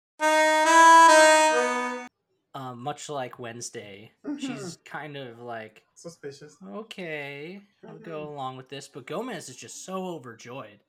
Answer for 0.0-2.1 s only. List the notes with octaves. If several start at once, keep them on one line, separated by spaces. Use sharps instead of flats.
D#4
E4
D#4
B3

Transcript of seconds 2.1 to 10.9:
um, much like Wednesday. Mhm. She's kind of like, Suspicious. okay, I'll go along with this. But Gomez is just so overjoyed.